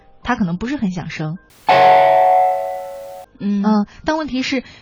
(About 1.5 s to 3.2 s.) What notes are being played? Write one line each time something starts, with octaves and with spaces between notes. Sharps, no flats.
C#5 E5 F#5 A5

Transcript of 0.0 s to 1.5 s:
他可能不是很想生。